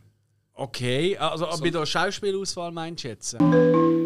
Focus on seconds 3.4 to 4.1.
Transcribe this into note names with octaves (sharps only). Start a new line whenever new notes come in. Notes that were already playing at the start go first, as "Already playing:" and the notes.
Already playing: E3 B3 D4
B4
E4